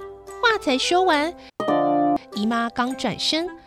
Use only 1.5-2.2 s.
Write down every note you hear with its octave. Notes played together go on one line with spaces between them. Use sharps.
D#5
D3 F3 D5